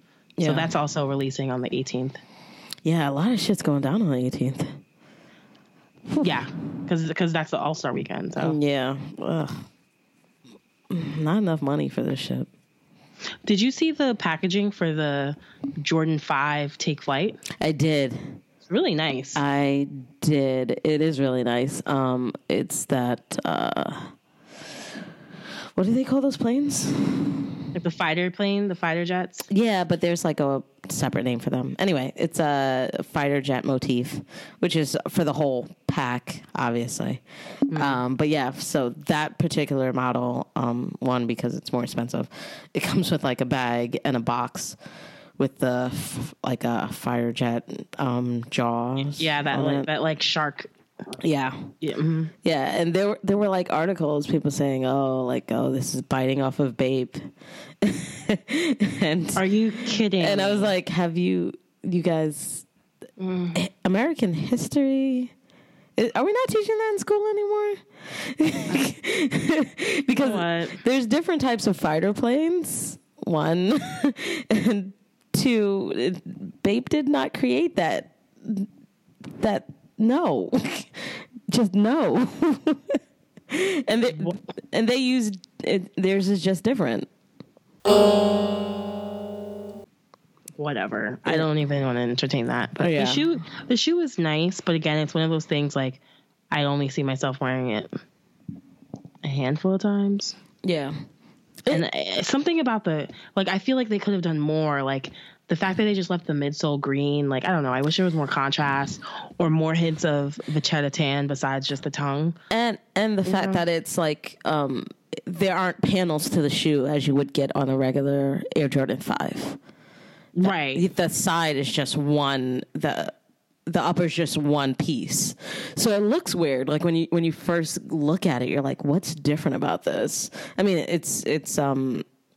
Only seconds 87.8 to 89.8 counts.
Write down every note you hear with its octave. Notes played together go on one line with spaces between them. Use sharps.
G2 G#3 A#3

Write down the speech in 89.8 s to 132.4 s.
whatever. I don't even want to entertain that. But Oh, yeah. the shoe, the shoe is nice, but again, it's one of those things like I only see myself wearing it a handful of times. Yeah, and uh, something about the like I feel like they could have done more like the fact that they just left the midsole green like I don't know I wish there was more contrast or more hints of vachetta tan besides just the tongue and and the fact that it's like um there aren't panels to the shoe as you would get on a regular Air Jordan Five. right The side is just one the the upper is just one piece. So it looks weird. Like when you when you first look at it, you're like, what's different about this? I mean, it's it's um